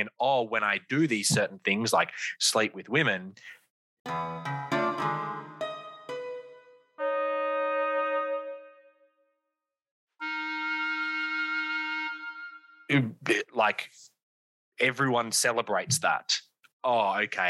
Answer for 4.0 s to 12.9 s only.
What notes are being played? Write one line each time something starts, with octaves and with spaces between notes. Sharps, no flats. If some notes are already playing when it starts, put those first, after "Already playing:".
E2 B3
C#3
A3 D4 F4 C#5 D5
D3 D#3 G#3
D#5
B4
D#4 C#5
D#4 F6